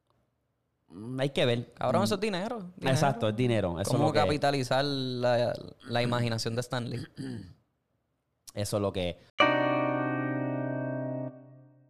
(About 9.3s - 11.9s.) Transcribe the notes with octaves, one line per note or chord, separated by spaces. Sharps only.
C3 D4 D#4 F#4 D5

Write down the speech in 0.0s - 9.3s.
Mm, Hay que ver. Cabrón, eso es dinero. dinero. Exacto, es dinero. Eso es, ¿Cómo capitalizar la, la imaginación de Stan Lee? eso es lo que.